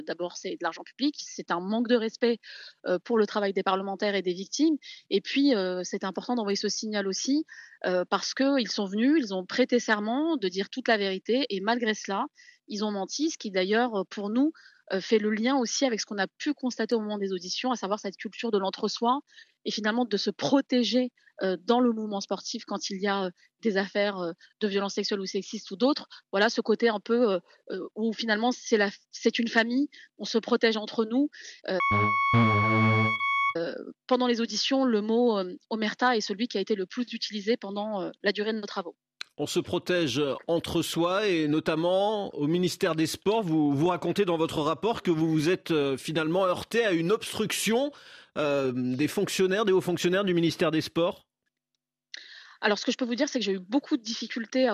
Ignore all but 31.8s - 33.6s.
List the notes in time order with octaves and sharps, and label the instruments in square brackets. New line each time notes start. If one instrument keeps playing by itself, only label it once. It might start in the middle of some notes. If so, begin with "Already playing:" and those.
Already playing: [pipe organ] C#6
[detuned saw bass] G#2
A#2
A2
G#2
A2
[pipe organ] C#6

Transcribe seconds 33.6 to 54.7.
pendant les auditions, le mot omerta est celui qui a été le plus utilisé pendant la durée de nos travaux on se protège entre soi et notamment au ministère des Sports. Vous, vous racontez dans votre rapport que vous vous êtes euh, finalement heurté à une obstruction euh, des fonctionnaires, des hauts fonctionnaires du ministère des Sports. Alors, ce que je peux vous dire, c'est que j'ai eu beaucoup de difficultés à